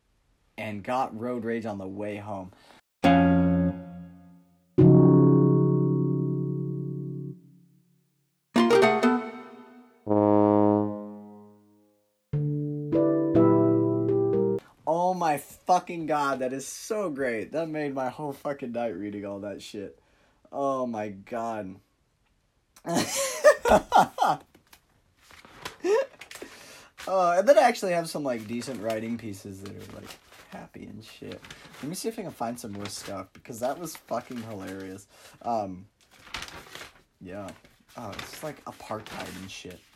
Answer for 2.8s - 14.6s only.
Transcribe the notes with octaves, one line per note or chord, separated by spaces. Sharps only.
F2 F3 C#4 F5
C#3 F3 F#3 D#4 F#4
A#3 F4 C6
G4 G#4 A#4
A3 G#4 F#5
B3 A4
G#2
D3
D4 E4 G4 B4 D5
A#2 F#3 E4 G4 B4 E5
G4
G3 A#4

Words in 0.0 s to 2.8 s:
and got road rage on the way home.